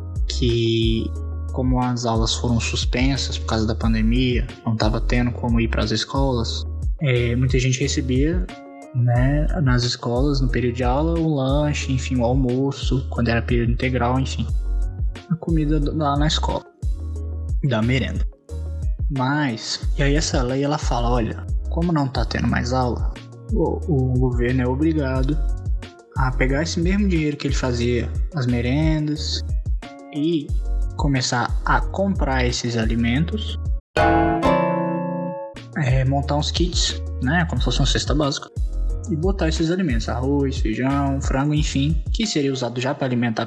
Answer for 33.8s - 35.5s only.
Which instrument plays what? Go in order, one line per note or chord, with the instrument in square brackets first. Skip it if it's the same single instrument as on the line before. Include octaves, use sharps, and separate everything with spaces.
[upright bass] E1 [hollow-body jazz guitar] C#2 A2 D#5 [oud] E3 [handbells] F5 G#5 F#6
[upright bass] D3 F3 [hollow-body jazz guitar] C4 E4 D5 [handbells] C#5 A5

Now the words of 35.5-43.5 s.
é, montar uns kits, né, como se fosse uma cesta básica, e botar esses alimentos, arroz, feijão, frango, enfim, que seria usado já para alimentar a